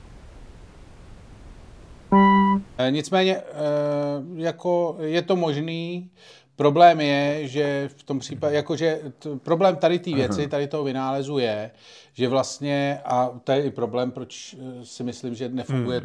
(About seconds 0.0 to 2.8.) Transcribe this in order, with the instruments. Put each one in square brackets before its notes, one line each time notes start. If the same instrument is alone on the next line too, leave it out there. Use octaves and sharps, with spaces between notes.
[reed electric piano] G3 [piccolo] B5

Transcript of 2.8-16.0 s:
E, nicméně, e, jako je to možný, problém je, že v tom případě, jakože t, problém tady té věci, tady toho vynálezu je, že vlastně, a to je i problém, proč eh, si myslím, že nefunguje Hmm.